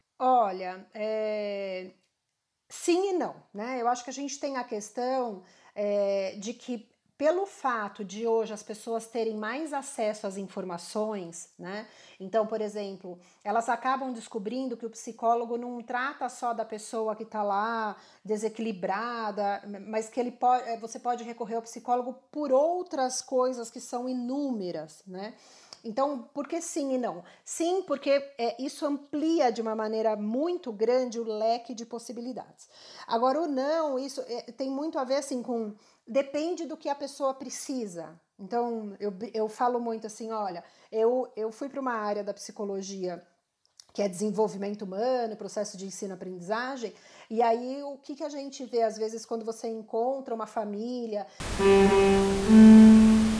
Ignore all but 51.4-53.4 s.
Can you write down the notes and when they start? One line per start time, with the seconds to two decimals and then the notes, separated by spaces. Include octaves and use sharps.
51.60 G3
51.88 G3
52.44 A3